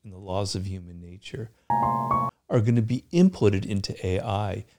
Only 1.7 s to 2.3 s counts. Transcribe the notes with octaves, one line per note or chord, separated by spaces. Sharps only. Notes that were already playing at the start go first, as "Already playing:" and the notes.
Already playing: G#5 A#5
C6
C#6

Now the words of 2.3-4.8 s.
are going to be inputted into AI.